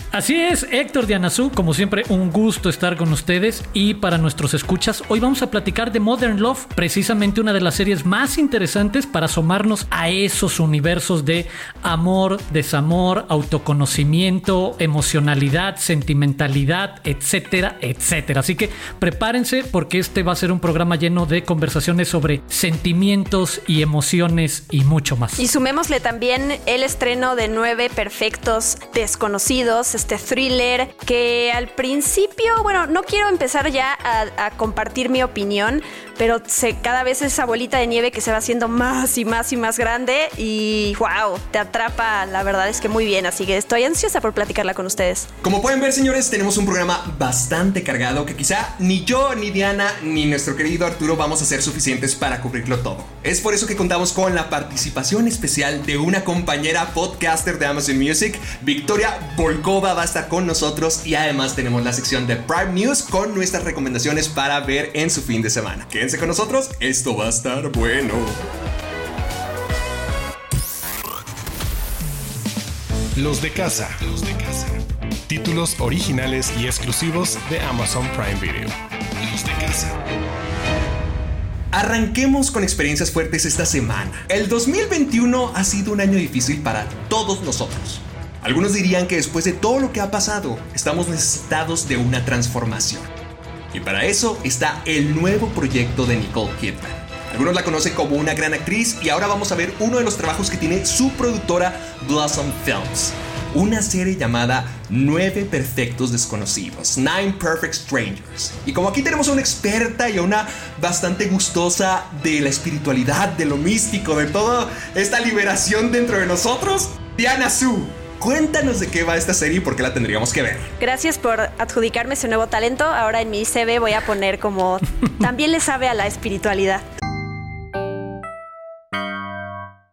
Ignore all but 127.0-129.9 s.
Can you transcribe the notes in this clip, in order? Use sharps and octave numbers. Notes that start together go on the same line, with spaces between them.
G#1 D#2 G4 C7
A#1 G3 D4 G5
E5
G2 D#5 F5 B5 C#6 G6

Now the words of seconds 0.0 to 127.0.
Así es, Héctor Dianazú, como siempre, un gusto estar con ustedes. Y para nuestros escuchas, hoy vamos a platicar de Modern Love, precisamente una de las series más interesantes para asomarnos a esos universos de amor, desamor, autoconocimiento, emocionalidad, sentimentalidad, etcétera, etcétera. Así que prepárense porque este va a ser un programa lleno de conversaciones sobre sentimientos sentimientos y emociones y mucho más. Y sumémosle también el estreno de Nueve Perfectos Desconocidos, este thriller que al principio, bueno, no quiero empezar ya a, compartir mi opinión, pero se, cada vez esa bolita de nieve que se va haciendo más y más y más grande y wow, te atrapa, la verdad es que muy bien, así que estoy ansiosa por platicarla con ustedes. Como pueden ver, señores, tenemos un programa bastante cargado que quizá ni yo, ni Diana, ni nuestro querido Arturo vamos a ser suficientes para cubrirlo todo. Es por eso que contamos con la participación especial de una compañera podcaster de Amazon Music, Victoria Volkova va a estar con nosotros y además tenemos la sección de Prime News con nuestras recomendaciones para ver en su fin de semana. Quédense con nosotros, esto va a estar bueno. Los de casa. Los de casa. Títulos originales y exclusivos de Amazon Prime Video. Los de casa. Arranquemos con experiencias fuertes esta semana. El 2021 ha sido un año difícil para todos nosotros. Algunos dirían que después de todo lo que ha pasado, estamos necesitados de una transformación. Y para eso está el nuevo proyecto de Nicole Kidman. Algunos la conocen como una gran actriz y ahora vamos a ver uno de los trabajos que tiene su productora Blossom Films. Una serie llamada Nueve Perfectos Desconocidos, Nine Perfect Strangers. Y como aquí tenemos a una experta y a una bastante gustosa de la espiritualidad, de lo místico, de toda esta liberación dentro de nosotros, Diana Su. Cuéntanos de qué va esta serie y por qué la tendríamos que ver. Gracias por adjudicarme ese nuevo talento. Ahora en mi CV voy a poner como también le sabe a la espiritualidad.